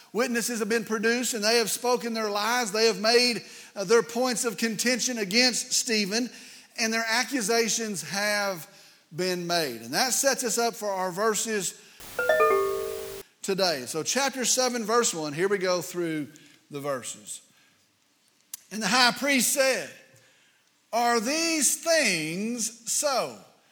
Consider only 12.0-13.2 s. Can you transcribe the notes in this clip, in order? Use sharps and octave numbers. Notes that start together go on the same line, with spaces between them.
B4
D#5
A4
G4